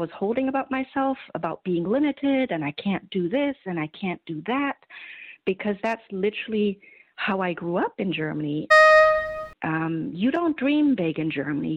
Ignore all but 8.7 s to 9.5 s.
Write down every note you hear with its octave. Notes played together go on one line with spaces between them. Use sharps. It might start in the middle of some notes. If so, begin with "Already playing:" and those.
Already playing: D#5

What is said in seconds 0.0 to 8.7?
was holding about myself, about being limited and I can't do this and I can't do that, because that's literally how I grew up in Germany.